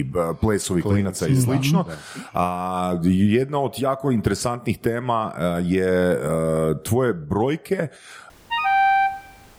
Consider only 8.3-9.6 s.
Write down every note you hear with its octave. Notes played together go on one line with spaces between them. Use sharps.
A#5
D#6
G5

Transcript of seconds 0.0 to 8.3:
uh, plesovi klinaca i slično. A, jedna od jako interesantnih tema uh, je tvoje brojke,